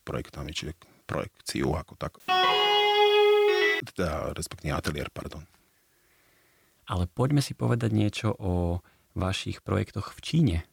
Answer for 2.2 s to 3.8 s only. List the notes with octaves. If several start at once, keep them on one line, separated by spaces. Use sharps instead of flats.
F#4
B4
G#4
F#4
E4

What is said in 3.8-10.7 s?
teda respektíve ateliér, pardon. Ale poďme si povedať niečo o vašich projektoch v Číne.